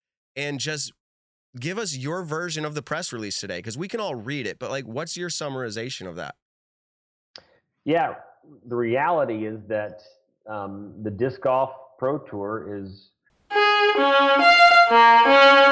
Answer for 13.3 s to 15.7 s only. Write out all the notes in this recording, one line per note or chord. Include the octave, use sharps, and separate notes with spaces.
G#4
C#4
F5
A#3
C#4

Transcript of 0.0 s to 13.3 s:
and just give us your version of the press release today because we can all read it, but like, what's your summarization of that? Yeah, the reality is that um, the disc golf pro tour is